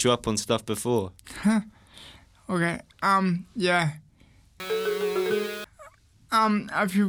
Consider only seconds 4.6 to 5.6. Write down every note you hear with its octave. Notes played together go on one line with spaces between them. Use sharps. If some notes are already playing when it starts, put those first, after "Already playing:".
Already playing: F#3
A4
G#4
G#4
F#4
A4
G#3 G#4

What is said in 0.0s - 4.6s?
you up on stuff before? okay um yeah.